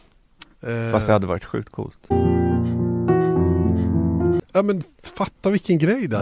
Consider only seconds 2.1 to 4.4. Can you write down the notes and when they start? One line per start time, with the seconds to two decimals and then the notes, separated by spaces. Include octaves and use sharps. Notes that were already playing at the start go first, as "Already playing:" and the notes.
Already playing: F2 A#2 G4
2.24 F3
2.52 A#2
2.79 F3
3.08 E3 F#4
3.36 F2
3.64 A2
3.93 E3
4.20 F3 F4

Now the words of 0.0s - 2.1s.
Eh, Fast det hade varit sjukt coolt.